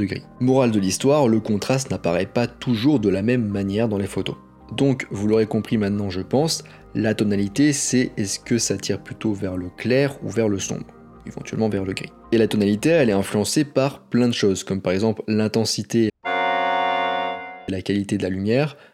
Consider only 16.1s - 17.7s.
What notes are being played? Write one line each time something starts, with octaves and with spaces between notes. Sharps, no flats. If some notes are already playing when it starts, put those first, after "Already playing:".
F#2 C4 F5 F#5 A#5